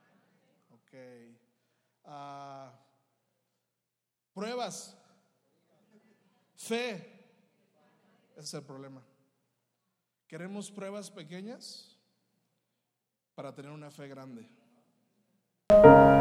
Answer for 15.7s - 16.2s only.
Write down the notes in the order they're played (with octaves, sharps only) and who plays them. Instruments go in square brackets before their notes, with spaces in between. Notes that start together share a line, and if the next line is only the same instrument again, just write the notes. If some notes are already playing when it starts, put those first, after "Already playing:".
Already playing: [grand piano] G#3 [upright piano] D#5
[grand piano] C#3 [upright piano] A#4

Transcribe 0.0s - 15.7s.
Ok, a pruebas. Fe. Ese es el problema. Queremos pruebas pequeñas para tener una fe grande.